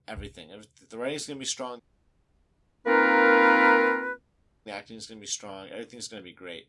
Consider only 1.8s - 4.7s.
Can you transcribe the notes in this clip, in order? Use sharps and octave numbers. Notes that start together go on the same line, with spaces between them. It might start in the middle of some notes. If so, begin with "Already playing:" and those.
A#3 C4 D#4 F4 A#4 B4